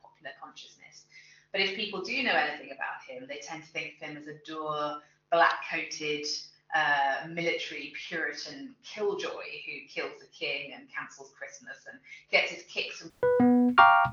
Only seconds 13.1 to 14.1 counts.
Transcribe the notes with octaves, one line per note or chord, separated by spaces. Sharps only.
B4
B3
F5 G5 A#5 C#6 D6 F6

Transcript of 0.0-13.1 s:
popular consciousness. But if people do know anything about him, they tend to think of him as a dour, black coated, military Puritan killjoy who kills the king and cancels Christmas and gets his kicks from